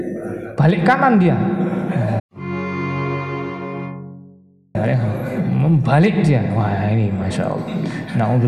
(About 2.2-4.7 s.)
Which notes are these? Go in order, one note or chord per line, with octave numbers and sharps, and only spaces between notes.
F#2 C#3 F4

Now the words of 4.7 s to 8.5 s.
membalik dia. Wah, ini Masya Allah.